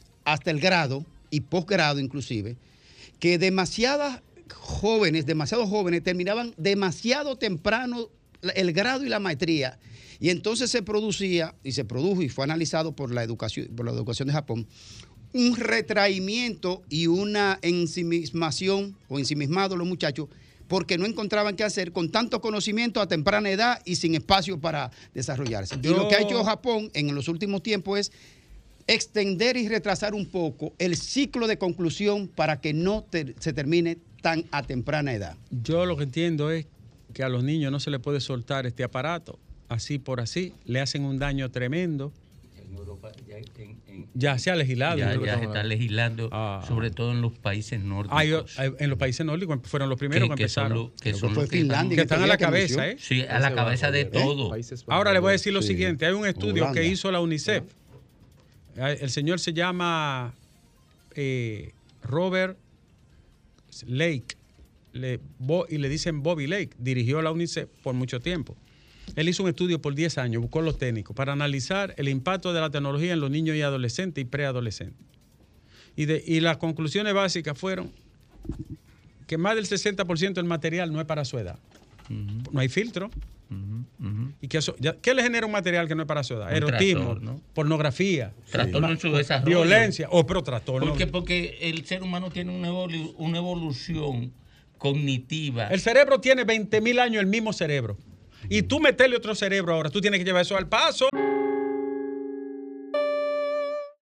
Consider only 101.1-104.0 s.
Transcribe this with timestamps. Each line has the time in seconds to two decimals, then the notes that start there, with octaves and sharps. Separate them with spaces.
101.13 C#4 G4 G#4
102.94 D5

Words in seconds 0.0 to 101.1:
hasta el grado y posgrado inclusive, que demasiadas jóvenes, demasiados jóvenes terminaban demasiado temprano el grado y la maestría. Y entonces se producía, y se produjo y fue analizado por la educación, por la educación de Japón, un retraimiento y una ensimismación o ensimismado los muchachos porque no encontraban qué hacer con tanto conocimiento a temprana edad y sin espacio para desarrollarse. Y Yo- lo que ha hecho Japón en los últimos tiempos es extender y retrasar un poco el ciclo de conclusión para que no ter- se termine tan a temprana edad. Yo lo que entiendo es que a los niños no se les puede soltar este aparato así por así. Le hacen un daño tremendo. En Europa ya, en- en- Ya se ha legislado. ya- ya se está legislando, Ah. sobre todo en los países nórdicos. Hay- hay- en los países nórdicos fueron los primeros que, que, que son empezaron. que, son que que Finlandia que están- a la cabeza, ¿eh? sí, a la cabeza de todo. Ahora le voy a decir lo Sí. siguiente. Hay un estudio Holanda. que hizo la UNICEF. El señor se llama eh, Robert Lake le- Bo- y le dicen Bobby Lake. Dirigió la UNICEF por mucho tiempo. Él hizo un estudio por 10 años, buscó los técnicos para analizar el impacto de la tecnología en los niños y adolescentes y preadolescentes. Y, de- y las conclusiones básicas fueron que más del 60% del material no es para su edad. No hay filtro. ¿Y que eso, ya- qué le genera un material que no es para su edad? Un Erotismo, trastorno. pornografía, Trastorno su violencia o pero trastorno. Porque, porque el ser humano tiene una, evolu- una evolución cognitiva. El cerebro tiene 20 mil años el mismo cerebro. Y tú meterle otro cerebro ahora, tú tienes que llevar eso al paso.